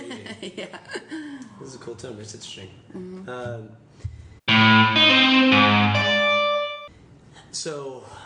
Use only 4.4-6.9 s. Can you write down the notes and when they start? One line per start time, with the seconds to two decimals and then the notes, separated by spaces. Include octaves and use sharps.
4.48 A2
4.96 D#4
5.09 C4
5.52 G#2
5.95 D5